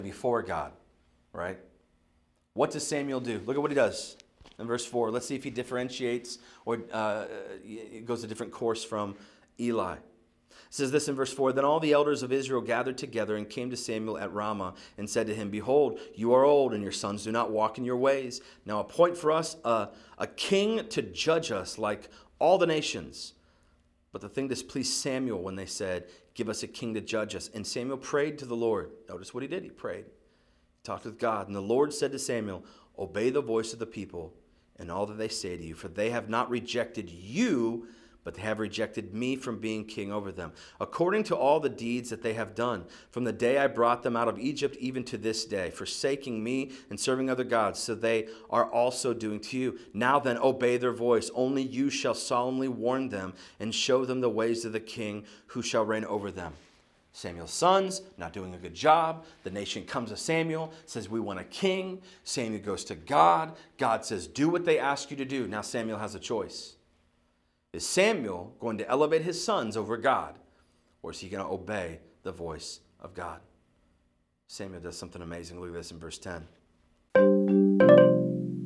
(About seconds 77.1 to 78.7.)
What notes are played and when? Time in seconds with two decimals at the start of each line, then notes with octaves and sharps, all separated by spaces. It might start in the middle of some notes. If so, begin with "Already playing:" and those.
77.15 G3 D4 G4 C5
77.48 G3 D4 G4
77.80 C3 F3 B3 D4 F4 C5
77.89 D5
77.98 C5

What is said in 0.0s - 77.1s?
before God, right? What does Samuel do? Look at what he does in verse 4. Let's see if he differentiates or uh, goes a different course from Eli says this in verse 4 Then all the elders of Israel gathered together and came to Samuel at Ramah and said to him, Behold, you are old, and your sons do not walk in your ways. Now appoint for us a, a king to judge us like all the nations. But the thing displeased Samuel when they said, Give us a king to judge us. And Samuel prayed to the Lord. Notice what he did. He prayed. He talked with God. And the Lord said to Samuel, Obey the voice of the people and all that they say to you, for they have not rejected you but they have rejected me from being king over them, according to all the deeds that they have done, from the day I brought them out of Egypt even to this day, forsaking me and serving other gods, so they are also doing to you. Now then, obey their voice. Only you shall solemnly warn them and show them the ways of the king who shall reign over them. Samuel's sons, not doing a good job. The nation comes to Samuel, says, We want a king. Samuel goes to God. God says, Do what they ask you to do. Now Samuel has a choice. Is Samuel going to elevate his sons over God, or is he going to obey the voice of God? Samuel does something amazing. Look at this in verse 10.